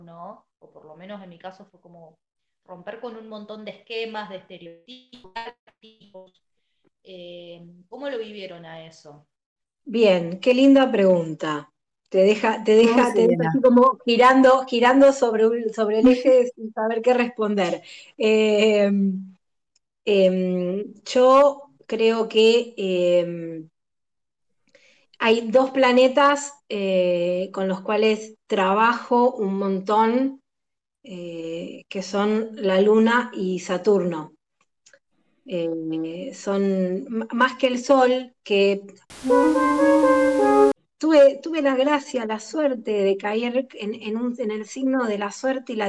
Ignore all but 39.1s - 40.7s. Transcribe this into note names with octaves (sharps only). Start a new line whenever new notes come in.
C4
C#4 B4
D#4
D4 C5
D#4 C#5
D4 C5
D4
C#4 G#4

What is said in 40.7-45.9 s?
tuve, la gracia, la suerte de caer en, el signo de la suerte y la